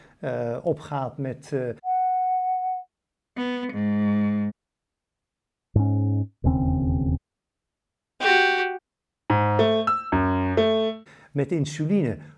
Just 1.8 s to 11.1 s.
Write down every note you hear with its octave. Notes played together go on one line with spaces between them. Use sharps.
F#5
B3
G#2
G#2 C#4
E1 D#2 C#3 C4
F#4 G4
G#2
A3
E6
F#2
A3